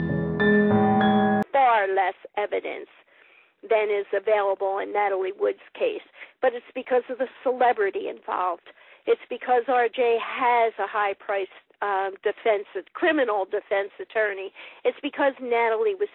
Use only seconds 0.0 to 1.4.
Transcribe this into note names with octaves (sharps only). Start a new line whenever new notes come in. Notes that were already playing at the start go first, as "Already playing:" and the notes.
Already playing: E2 E3 G#3 A6
C#3
G#3 A6
A2
G#3 G#6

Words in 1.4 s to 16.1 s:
far less evidence than is available in Natalie Wood's case. But it's because of the celebrity involved. It's because RJ has a high priced um, defense, criminal defense attorney. It's because Natalie was